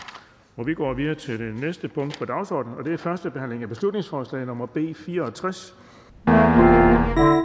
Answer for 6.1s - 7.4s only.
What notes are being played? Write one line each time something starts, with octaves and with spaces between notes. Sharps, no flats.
E2 A3 A#3
F1 C3 C4 F4
D3 E4 A#6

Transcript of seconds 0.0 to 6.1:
Og vi går videre til det næste punkt på dagsordenen, og det er første behandling af beslutningsforslag nummer B 64.